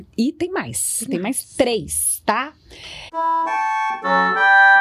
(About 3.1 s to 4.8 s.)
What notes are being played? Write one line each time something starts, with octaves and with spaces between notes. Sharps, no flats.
E4
G5 A5 C#6
F#3 C#4 F#4 A4
D5 G5 B5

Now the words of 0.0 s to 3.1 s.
E tem mais, tem mais três, tá?